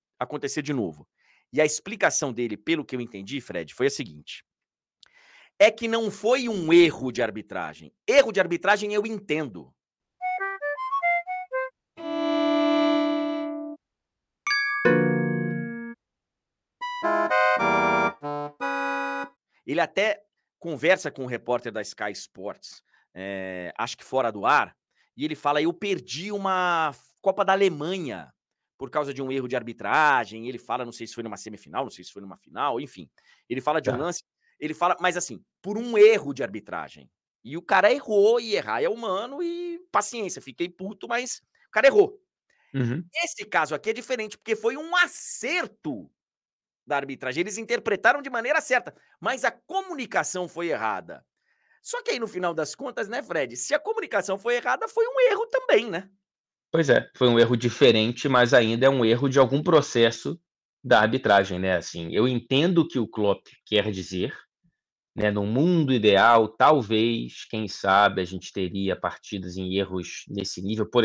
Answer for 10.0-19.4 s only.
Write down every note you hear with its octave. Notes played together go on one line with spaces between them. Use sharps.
F#5
G4
D5
C6
C#6
F5
F#5
C5
D4 E4
D6 G#6 C#7
D3 F3 A#3 F4 F#4 B4
B5
G#3 E4 F4
C5 D#5 F#5
E2 G3 A#3 A#4 D6
D3
C#4 B4 D#6